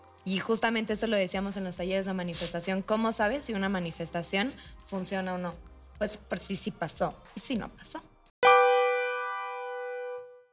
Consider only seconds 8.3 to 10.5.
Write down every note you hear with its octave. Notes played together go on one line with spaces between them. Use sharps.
B4 G5 D6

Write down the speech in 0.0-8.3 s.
Y justamente eso lo decíamos en los talleres de manifestación. ¿Cómo sabes si una manifestación funciona o no? Pues por si sí pasó y si no pasó.